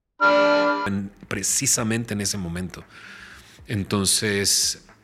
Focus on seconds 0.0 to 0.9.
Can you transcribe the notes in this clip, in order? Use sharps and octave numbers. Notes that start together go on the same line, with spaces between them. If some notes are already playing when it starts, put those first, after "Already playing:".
D4 B5 F6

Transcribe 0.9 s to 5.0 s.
en, precisamente en ese momento. Entonces,